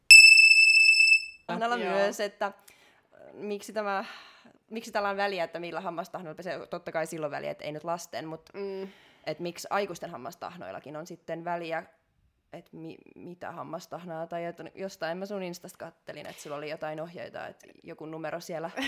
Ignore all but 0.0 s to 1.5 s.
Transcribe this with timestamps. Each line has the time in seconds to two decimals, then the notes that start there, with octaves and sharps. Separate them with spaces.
0.11 E7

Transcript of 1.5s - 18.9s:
Tahnalla myös, että miksi tämä miksi tällä on väliä, että millä hammastahnalla pesee, totta kai silloin väliä, että ei nyt lasten, mutta mm että miksi aikuisten hammastahnoillakin on sitten väliä, että mi, mitä hammastahnaa, tai että jostain mä sun Instasta kattelin, että sulla oli jotain ohjeita, että joku numero siellä